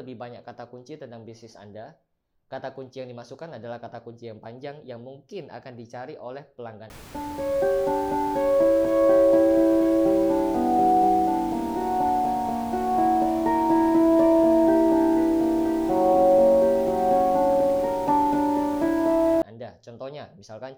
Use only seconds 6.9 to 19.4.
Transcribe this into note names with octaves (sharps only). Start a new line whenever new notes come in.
D4
C#5
G4
D4
D4
C#5
E4
C#5
G4
E4
E4
C#5
G3
D4
B3
G3
G3
D4
A#3
F#4
D4
A#3
A#3
F#4
E4
D5
A#4
E4
E4
D5
A#3
G4
D4
B4
A#3
G4
F#3
C#4
A#3
G4
F#3
C#4
D4
D5
A#4
D4
D4
D5
E4
E5